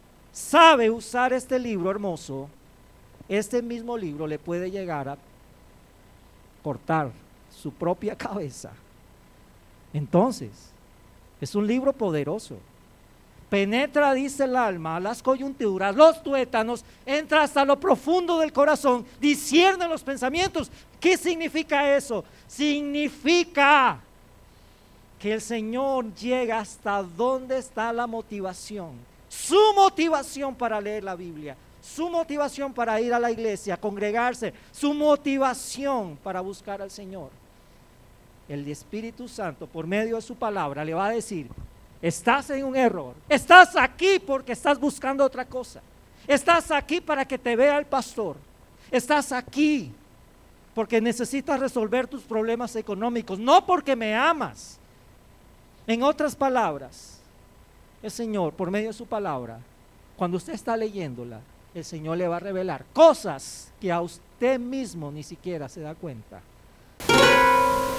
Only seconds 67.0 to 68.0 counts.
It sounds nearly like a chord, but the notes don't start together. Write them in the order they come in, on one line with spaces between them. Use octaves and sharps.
A#4 C4 C#5 B4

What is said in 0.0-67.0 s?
sabe usar este libro hermoso, este mismo libro le puede llegar a cortar su propia cabeza. Entonces, es un libro poderoso. Penetra, dice el alma, las coyunturas, los tuétanos, entra hasta lo profundo del corazón, discierne los pensamientos. ¿Qué significa eso? Significa que el Señor llega hasta dónde está la motivación. Su motivación para leer la Biblia, su motivación para ir a la iglesia, congregarse, su motivación para buscar al Señor. El Espíritu Santo, por medio de su palabra, le va a decir, estás en un error, estás aquí porque estás buscando otra cosa, estás aquí para que te vea el pastor, estás aquí porque necesitas resolver tus problemas económicos, no porque me amas en otras palabras, el Señor, por medio de su palabra, cuando usted está leyéndola, el Señor le va a revelar cosas que a usted mismo ni siquiera se da cuenta.